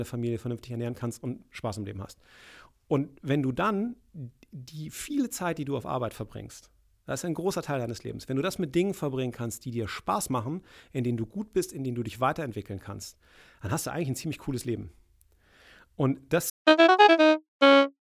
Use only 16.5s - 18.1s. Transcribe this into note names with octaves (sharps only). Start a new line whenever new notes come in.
D#4
E4
F#4
G#4
E4
D#4
C#4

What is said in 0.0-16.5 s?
Familie vernünftig ernähren kannst und Spaß im Leben hast. Und wenn du dann die viele Zeit, die du auf Arbeit verbringst, Das ist ein großer Teil deines Lebens. Wenn du das mit Dingen verbringen kannst, die dir Spaß machen, in denen du gut bist, in denen du dich weiterentwickeln kannst, dann hast du eigentlich ein ziemlich cooles Leben. Und das